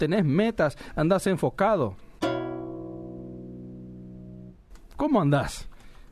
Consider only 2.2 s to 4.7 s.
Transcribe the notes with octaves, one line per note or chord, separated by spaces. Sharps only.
B1 B2 E4 C#5 F5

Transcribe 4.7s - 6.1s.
¿Cómo andás?